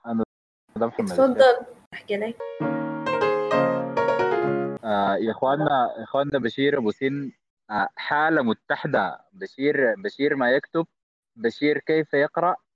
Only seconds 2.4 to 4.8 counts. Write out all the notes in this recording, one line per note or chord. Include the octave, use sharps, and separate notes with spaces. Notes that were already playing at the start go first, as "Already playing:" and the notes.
Already playing: A#4 C#5
D#3 A#3 C#4
C5
A#4
G#4 C5
C#3 F3 A#3 C#4 C5 D#5
A#4 C#5
A#4 C#5
F#4 A#4
F4 G#4
C#3 G#3 C#4 F4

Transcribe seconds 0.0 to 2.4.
ده محمد تفضل احكي لي.